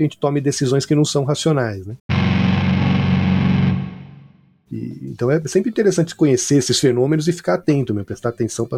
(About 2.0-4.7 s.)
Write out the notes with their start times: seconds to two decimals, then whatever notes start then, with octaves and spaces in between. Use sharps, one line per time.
2.10 C#2 F#2